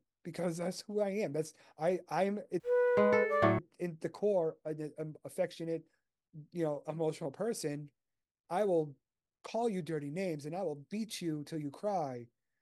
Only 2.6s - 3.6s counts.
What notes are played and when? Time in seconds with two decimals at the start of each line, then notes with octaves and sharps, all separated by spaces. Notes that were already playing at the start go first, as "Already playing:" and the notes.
2.65 B4
2.97 G#3
3.12 A4
3.29 D5
3.42 A2 F#3 A3